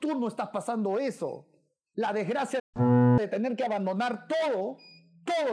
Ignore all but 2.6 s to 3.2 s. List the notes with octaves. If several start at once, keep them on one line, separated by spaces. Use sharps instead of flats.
B2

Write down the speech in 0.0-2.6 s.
tú no estás pasando eso. La desgracia